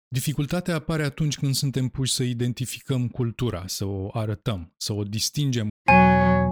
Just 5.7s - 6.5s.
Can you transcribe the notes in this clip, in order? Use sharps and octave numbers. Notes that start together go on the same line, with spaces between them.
E2 B2 F#3 C#5 G#5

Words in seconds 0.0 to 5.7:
Dificultatea apare atunci când suntem puși să identificăm cultura, să o arătăm, să o distingem